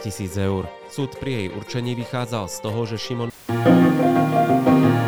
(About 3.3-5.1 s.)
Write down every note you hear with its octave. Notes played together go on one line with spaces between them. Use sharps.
A#2
F3 C4 D#4
D#3
C4 F4
D#3
A#3 F4
C3
D#3 C4 D#4
A#2